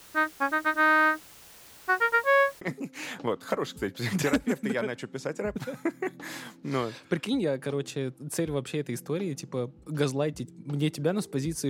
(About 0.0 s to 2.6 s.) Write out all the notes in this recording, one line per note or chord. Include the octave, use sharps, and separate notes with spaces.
D#4
C#4
D#4
D#4
D#4
F#4
A#4
A#4
C#5